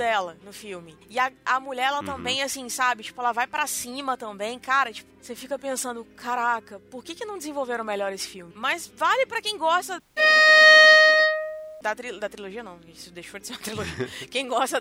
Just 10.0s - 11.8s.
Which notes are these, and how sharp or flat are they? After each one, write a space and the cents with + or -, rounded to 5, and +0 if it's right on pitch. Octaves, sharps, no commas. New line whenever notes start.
D#5 +0